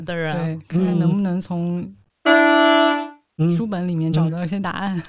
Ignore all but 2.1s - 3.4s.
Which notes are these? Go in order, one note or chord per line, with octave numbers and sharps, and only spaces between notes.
D4 E4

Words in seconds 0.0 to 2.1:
的人，看看能不能从